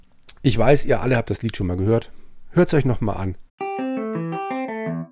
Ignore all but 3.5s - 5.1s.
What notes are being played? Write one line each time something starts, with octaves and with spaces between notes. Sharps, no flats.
G4
C4
A3
E3
G4
C4
A3
E2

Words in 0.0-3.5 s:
ich weiß, ihr alle habt das Lied schon mal gehört. Hört es euch nochmal an.